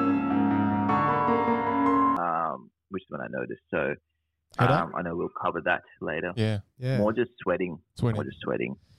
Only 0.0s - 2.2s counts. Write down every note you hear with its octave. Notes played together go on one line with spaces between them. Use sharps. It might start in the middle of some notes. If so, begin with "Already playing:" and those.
Already playing: G#2 F3 A#3 C#4 E6
C#4
G#2
G#2
G#2
D3 C#6
A#3 B5
A#3 A#5
A#3 A#5
C#4 B5
A#3 C6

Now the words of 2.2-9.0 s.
um, which is when I noticed. So um, I know we'll cover that later. Yeah. Yeah. More just sweating, Sweating. more just sweating.